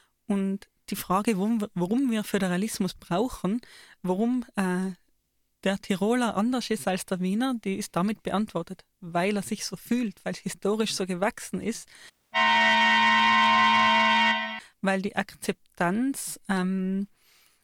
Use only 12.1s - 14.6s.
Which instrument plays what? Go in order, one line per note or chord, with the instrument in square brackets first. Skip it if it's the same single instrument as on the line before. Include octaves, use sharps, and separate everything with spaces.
[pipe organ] A3 E5 F#5 A#5 C6 A#6